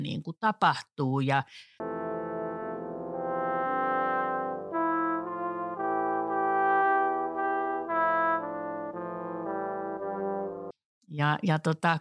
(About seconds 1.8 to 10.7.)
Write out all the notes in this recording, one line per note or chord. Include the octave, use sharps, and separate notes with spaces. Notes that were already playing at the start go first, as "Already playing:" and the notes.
Already playing: F2 C3 E3 A3
E2 C3 F3
C4
G2 D3 F3
A2 F3 E4
F4
A2 E3 G4
G4
E2 E3
G4
A2 F3 E4
D4
A2 E3 F3
G3
G2 F3 G3